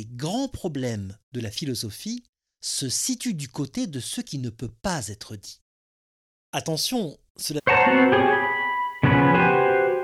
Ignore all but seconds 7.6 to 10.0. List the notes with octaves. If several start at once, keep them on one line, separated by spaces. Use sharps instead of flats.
C5 C#5 F#5 A5 A#5
B3 C4 F#4 B4 C5
G4 G#4 C#5
B5
C#3 F3 B3 C#4 B5
F#4 G4 B4 C5 G#5